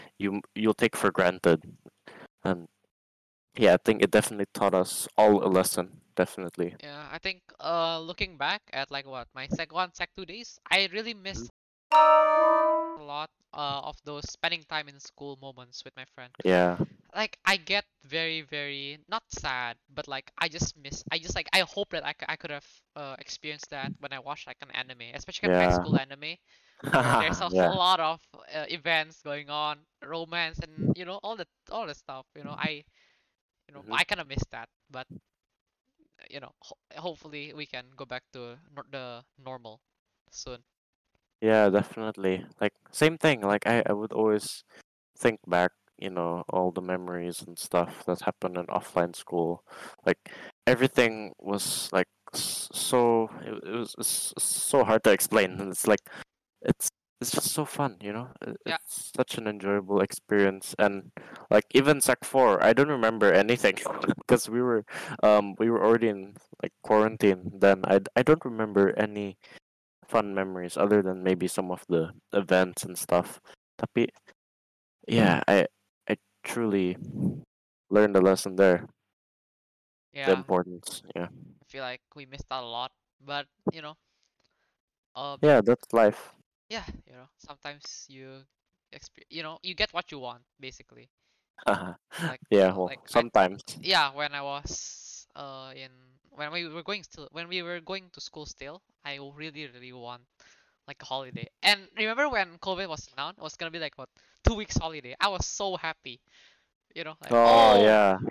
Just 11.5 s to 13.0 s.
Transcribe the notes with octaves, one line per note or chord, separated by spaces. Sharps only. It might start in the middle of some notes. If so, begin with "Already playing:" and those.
D#4 D5 D#5 A#5 E6
E4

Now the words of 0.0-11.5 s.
you you'll take for granted and yeah i think it definitely taught us all a lesson definitely Yeah, I think uh looking back at like what my sec one, sec two days, I really missed Mm-hmm.